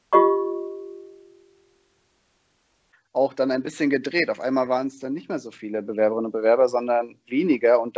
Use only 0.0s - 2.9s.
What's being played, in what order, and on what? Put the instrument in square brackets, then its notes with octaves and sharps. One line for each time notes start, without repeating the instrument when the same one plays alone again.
[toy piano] F4 G4 D#5 C#6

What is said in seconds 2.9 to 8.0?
auch dann ein bisschen gedreht. Auf einmal waren es dann nicht mehr so viele Bewerberinnen und Bewerber, sondern weniger und